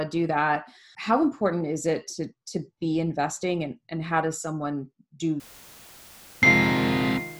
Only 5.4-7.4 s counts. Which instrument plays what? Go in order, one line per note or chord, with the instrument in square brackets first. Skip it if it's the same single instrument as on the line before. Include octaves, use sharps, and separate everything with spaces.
[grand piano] C3 F3 G#3 [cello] D#3 F4 [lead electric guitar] C4 A#4 [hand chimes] C7